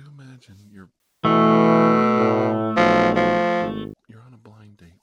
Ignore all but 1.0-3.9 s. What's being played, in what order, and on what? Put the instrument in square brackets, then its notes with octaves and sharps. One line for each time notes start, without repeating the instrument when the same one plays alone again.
[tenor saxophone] B2 [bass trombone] E3 [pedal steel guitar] A3
[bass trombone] A2
[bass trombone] B1 [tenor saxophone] F3
[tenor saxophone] F3
[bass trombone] G#1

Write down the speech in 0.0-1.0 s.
you imagine you're